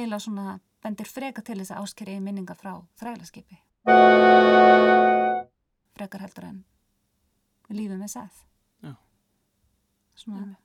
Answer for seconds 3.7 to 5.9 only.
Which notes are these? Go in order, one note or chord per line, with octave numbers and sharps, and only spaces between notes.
F2 B2 A3 F#4 D#5 F#5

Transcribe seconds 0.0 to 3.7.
eiginlega svona bendir frekar til þess að áskjær eigi minningar frá þrælaskipi,